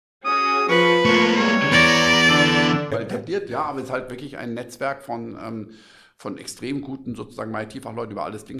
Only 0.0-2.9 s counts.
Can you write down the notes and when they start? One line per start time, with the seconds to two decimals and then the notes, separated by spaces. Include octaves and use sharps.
0.25 C#4 F#4 G#4 D#6
0.69 F3 B4 C#6
1.05 F3 A3 A#3 F4 C#6
1.36 G3 G#3 E4 C#5
1.72 E3 B3 D5 A#5
2.29 D3 D4 A4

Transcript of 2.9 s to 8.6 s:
etabliert, ja, aber es ist halt wirklich ein Netzwerk von, ähm, von extrem guten sozusagen IT-Fachleuten über alles Ding